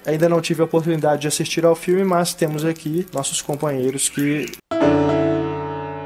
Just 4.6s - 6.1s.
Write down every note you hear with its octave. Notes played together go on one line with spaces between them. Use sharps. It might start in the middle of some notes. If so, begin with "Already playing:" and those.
E4
F#2 D3 D4
E4